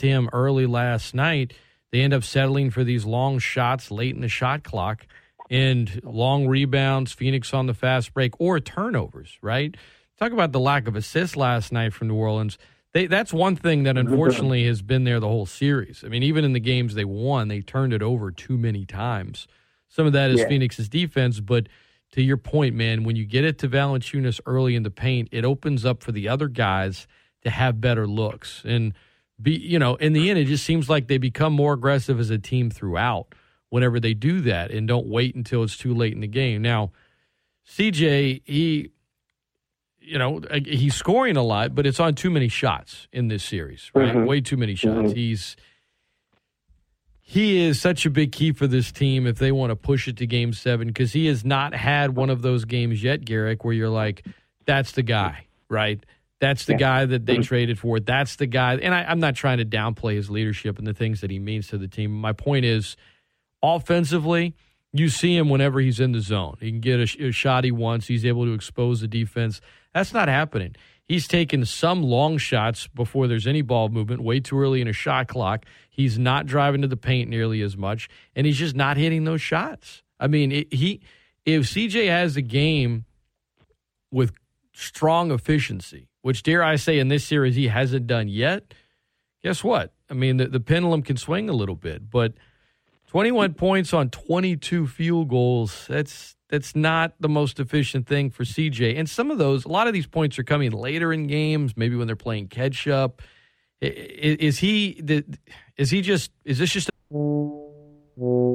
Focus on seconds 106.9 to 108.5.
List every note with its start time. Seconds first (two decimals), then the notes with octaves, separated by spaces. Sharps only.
107.12 D3
108.19 B2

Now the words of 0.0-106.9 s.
to him early last night, they end up settling for these long shots late in the shot clock and long rebounds, Phoenix on the fast break, or turnovers, right? Talk about the lack of assists last night from New Orleans they, that's one thing that unfortunately has been there the whole series. I mean, even in the games they won, they turned it over too many times. Some of that is yeah. Phoenix's defense, but to your point, man, when you get it to Valanciunas early in the paint, it opens up for the other guys to have better looks. And be you know, in the end, it just seems like they become more aggressive as a team throughout whenever they do that and don't wait until it's too late in the game. Now, CJ, he you know, he's scoring a lot, but it's on too many shots in this series, right? Mm-hmm. Way too many shots. Mm-hmm. He's he is such a big key for this team if they want to push it to game seven because he has not had one of those games yet, Garrick, where you're like, that's the guy, right? That's the yeah. guy that they mm-hmm. traded for. That's the guy. And I, I'm not trying to downplay his leadership and the things that he means to the team. My point is, offensively, you see him whenever he's in the zone. He can get a, a shot he wants. He's able to expose the defense. That's not happening. He's taken some long shots before there's any ball movement, way too early in a shot clock. He's not driving to the paint nearly as much, and he's just not hitting those shots. I mean, it, he if CJ has a game with strong efficiency, which dare I say in this series he hasn't done yet, guess what? I mean, the, the pendulum can swing a little bit, but 21 points on 22 field goals, that's that's not the most efficient thing for CJ. And some of those, a lot of these points are coming later in games, maybe when they're playing catch up. Is he is he just is this just